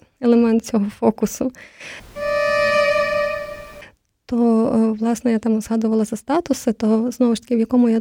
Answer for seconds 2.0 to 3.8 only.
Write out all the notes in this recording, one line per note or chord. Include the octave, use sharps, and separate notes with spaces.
D5 D#5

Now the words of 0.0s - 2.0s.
елемент цього фокусу,